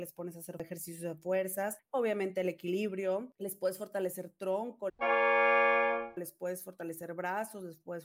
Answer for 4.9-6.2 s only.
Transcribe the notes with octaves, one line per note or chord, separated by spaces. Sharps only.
A#3 F4 C#5 G#5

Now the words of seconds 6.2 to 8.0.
les puedes fortalecer brazos, les puedes